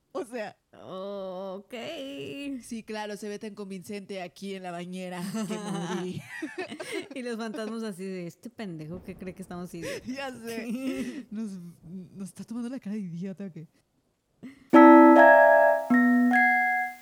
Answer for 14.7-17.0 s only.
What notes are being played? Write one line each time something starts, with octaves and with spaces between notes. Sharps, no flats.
C4 E4 D5 A5 E6 B6
D5 E5 F5 G#5 A#5 G#6
B3 A#6
F#5 G#6 C7